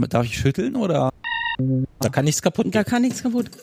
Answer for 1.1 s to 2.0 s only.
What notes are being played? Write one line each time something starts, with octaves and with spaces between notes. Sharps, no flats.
A#5
C3